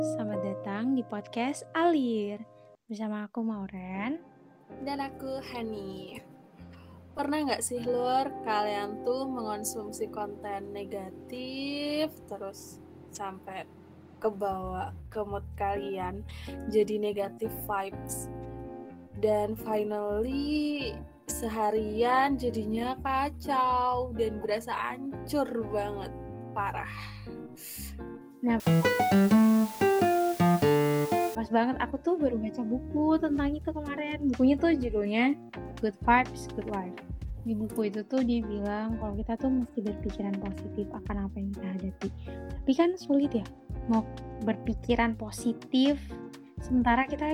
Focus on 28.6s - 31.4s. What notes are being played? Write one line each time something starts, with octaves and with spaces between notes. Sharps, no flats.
E3
B4
F#5
G3
A3
G4
F4
F3
D3
F4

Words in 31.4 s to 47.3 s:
pas banget aku tuh baru baca buku tentang itu kemarin. Bukunya tuh judulnya Good Vibes, Good Life. Di buku itu tuh dia bilang kalau kita tuh mesti berpikiran positif akan apa yang kita hadapi. Tapi kan sulit ya Mau berpikiran positif sementara kita